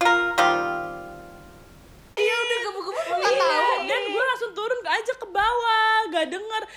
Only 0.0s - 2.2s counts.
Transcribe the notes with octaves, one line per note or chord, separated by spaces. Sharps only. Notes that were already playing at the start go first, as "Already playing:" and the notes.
F4 A#4
D#3 G3 C4 F4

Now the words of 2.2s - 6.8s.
Iya udah gebuk-gebuk Iya, dan gue langsung turun aja ke bawah, gak denger.